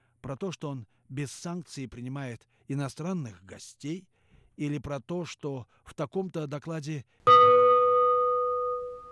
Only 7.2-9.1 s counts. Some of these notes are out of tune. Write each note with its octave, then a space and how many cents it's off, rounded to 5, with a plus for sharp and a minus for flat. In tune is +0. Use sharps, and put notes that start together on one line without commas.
B4 +0 D#6 -15